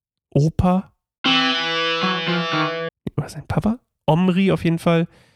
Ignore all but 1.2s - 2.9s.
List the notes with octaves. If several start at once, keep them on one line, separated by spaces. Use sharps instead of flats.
E3 C4
F#3
F3
D#3